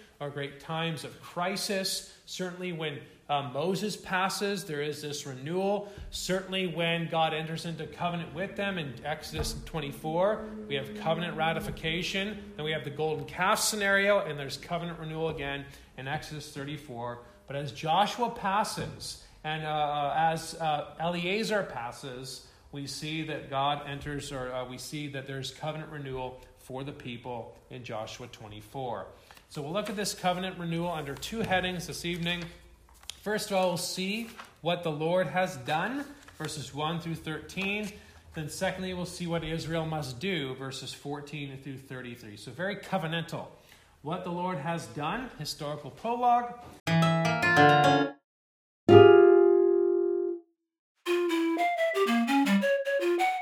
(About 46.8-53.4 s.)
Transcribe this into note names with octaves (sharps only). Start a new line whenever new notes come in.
E3
E5
A#3
F4
D3
A#5
C#4
F4 G4 G#4
F4
E4
F5
E5
G4
A#3
C#4
G3
C#5
C#5
F4
F#5